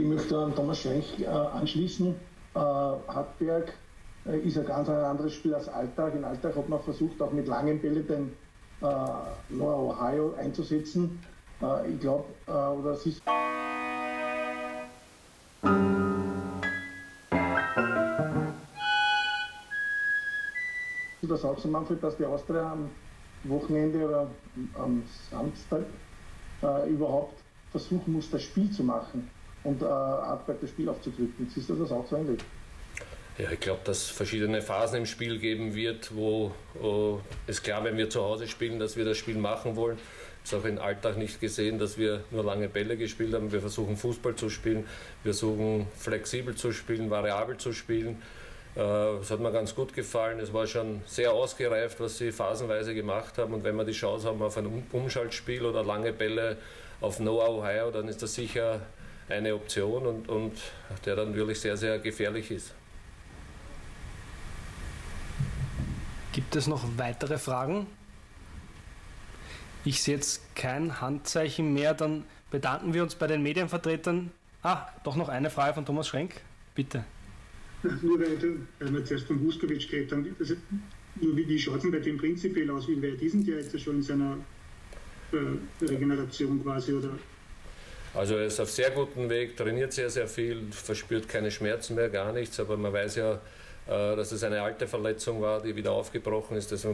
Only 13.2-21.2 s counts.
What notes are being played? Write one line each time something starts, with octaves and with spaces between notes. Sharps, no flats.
B3 D#4 F5 A5 C#6
F#1 G2 G3 D#6 F6
G#6 B6
F2 C#4 E5 C7
E6 G6 A#6
A#2 F#4 C5 F6 E7
E4
D#3 D#4
E2 D#3
G#5 F#6
G#6
B6